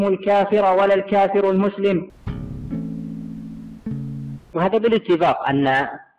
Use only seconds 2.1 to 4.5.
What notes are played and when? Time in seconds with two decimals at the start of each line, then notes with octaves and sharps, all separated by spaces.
2.26 D1 B1 C#3
2.72 E3 A3 C4 C#4
3.86 C#3 A3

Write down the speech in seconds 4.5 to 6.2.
وهذا بالاتفاق أن